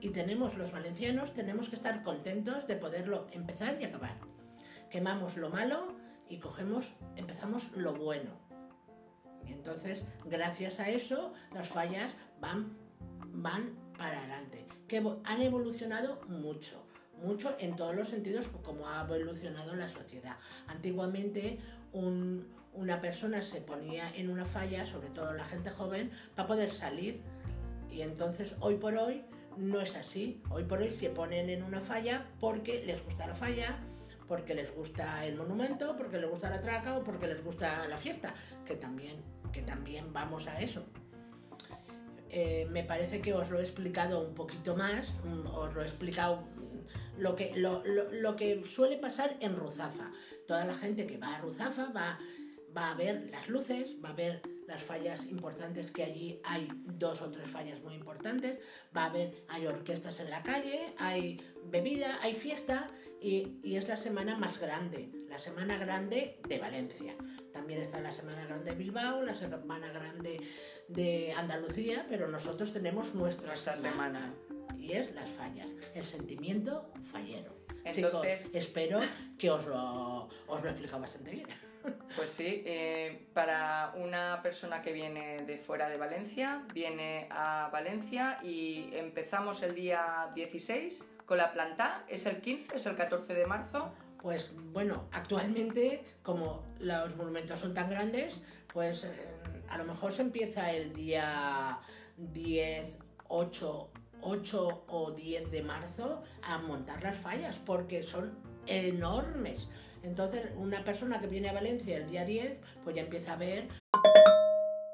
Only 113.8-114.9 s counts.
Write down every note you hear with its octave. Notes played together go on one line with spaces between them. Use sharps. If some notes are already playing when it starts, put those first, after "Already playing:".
C6
D#5
D#5
E6